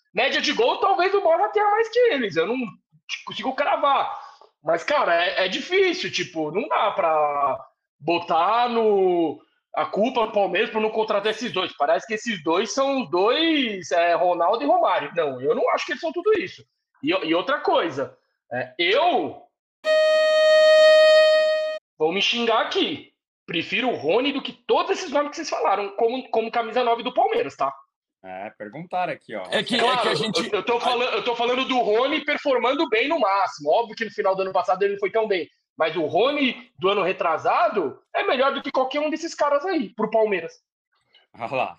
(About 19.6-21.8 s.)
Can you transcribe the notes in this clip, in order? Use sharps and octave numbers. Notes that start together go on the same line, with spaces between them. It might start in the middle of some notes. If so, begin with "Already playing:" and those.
D#5